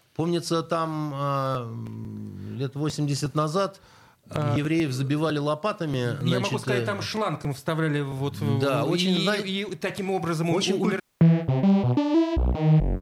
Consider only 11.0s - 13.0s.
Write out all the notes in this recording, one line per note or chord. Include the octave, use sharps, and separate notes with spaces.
E3
C3
G3
B2
D4
E4
B1
D#3
F#1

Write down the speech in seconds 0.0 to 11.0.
Помнится, там э, лет 80 назад а, Евреев забивали лопатами. Я значит, могу сказать, там шлангом вставляли вот да, и, очень, и, и таким образом очень умерш...